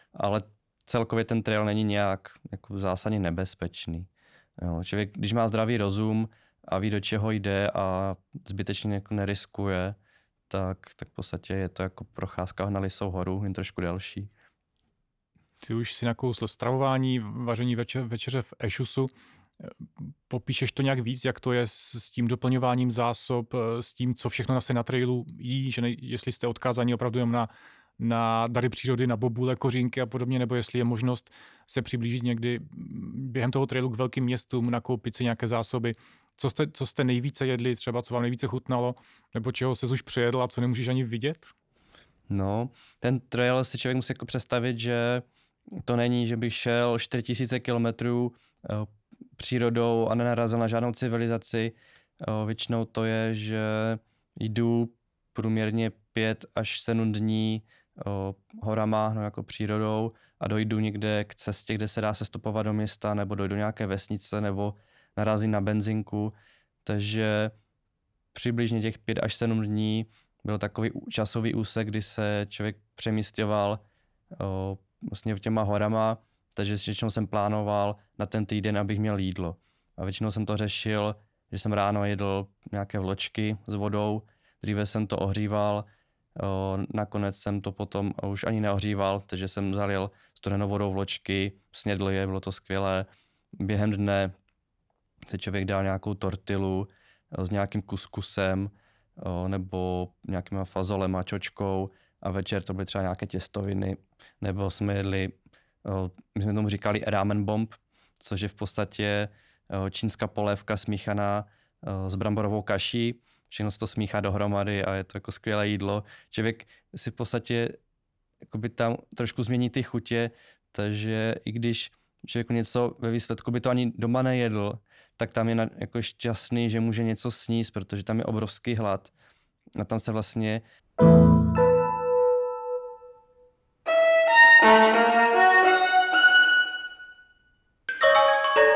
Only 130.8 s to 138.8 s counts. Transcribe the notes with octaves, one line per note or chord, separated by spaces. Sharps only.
E2 A2 A3 B4 E5
B4 A5 E6
E5
A#5
A3
A#3
F#4
F#5
F#6
G6
C#5 D#5 C#6 D#6 E6 A#6
G#5 C#6 E6
G#6
C#6
A4 C#5 D5 A#5 G#6 A#6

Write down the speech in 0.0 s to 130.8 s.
ale celkově ten trail není nějak jako zásadně nebezpečný. Jo, člověk, když má zdravý rozum a ví, do čeho jde a zbytečně jako neriskuje, tak, tak v podstatě je to jako procházka na Lisou horu, jen trošku delší. Ty už si nakousl stravování, vaření večer, večeře v Ešusu. Popíšeš to nějak víc, jak to je s, tím doplňováním zásob, s tím, co všechno se na trailu jí, že ne, jestli jste odkázaní opravdu jen na, na dary přírody, na bobule, kořínky a podobně, nebo jestli je možnost se přiblížit někdy během toho trailu k velkým městům, nakoupit si nějaké zásoby. Co jste, co jste nejvíce jedli, třeba co vám nejvíce chutnalo, nebo čeho se už přejedl a co nemůžeš ani vidět? No, ten trail si člověk musí jako představit, že to není, že bych šel 4000 kilometrů eh, přírodou a nenarazil na žádnou civilizaci. Eh, většinou to je, že jdu průměrně 5 až 7 dní eh, horama, no jako přírodou a dojdu někde k cestě, kde se dá se stopovat do města, nebo dojdu do nějaké vesnice, nebo narazím na benzinku. Takže přibližně těch 5 až 7 dní byl takový časový úsek, kdy se člověk přemístěval vlastně těma horama, takže většinou jsem plánoval na ten týden, abych měl jídlo. A většinou jsem to řešil, že jsem ráno jedl nějaké vločky s vodou, dříve jsem to ohříval, o, nakonec jsem to potom už ani neohříval, takže jsem zalil studenou vodou vločky, snědl je, bylo to skvělé. Během dne se člověk dal nějakou tortilu o, s nějakým kuskusem o, nebo nějakýma fazolema, čočkou a večer to byly třeba nějaké těstoviny, nebo jsme jedli, my jsme tomu říkali ramen bomb, což je v podstatě čínská polévka smíchaná s bramborovou kaší, všechno se to smíchá dohromady a je to jako skvělé jídlo. Člověk si v podstatě jakoby tam trošku změní ty chutě, takže i když člověku něco ve výsledku by to ani doma nejedl, tak tam je na, jako šťastný, že může něco sníst, protože tam je obrovský hlad. A tam se vlastně